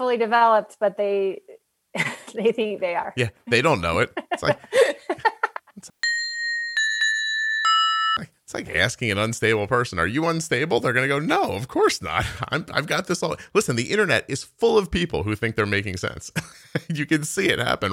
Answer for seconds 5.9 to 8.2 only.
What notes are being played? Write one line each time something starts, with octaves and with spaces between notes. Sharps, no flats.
A#6
A6
A6
E6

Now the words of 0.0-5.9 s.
fully developed, but they they think they are. Yeah. They don't know it. It's like, it's